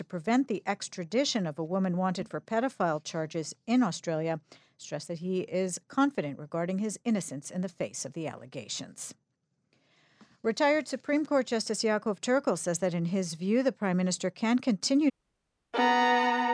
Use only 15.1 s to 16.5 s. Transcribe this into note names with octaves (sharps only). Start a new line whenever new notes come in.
B3 A#5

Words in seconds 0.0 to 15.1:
prevent the extradition of a woman wanted for pedophile charges in Australia, stressed that he is confident regarding his innocence in the face of the allegations. Retired Supreme Court Justice Yaakov Turkel says that, in his view, the Prime Minister can continue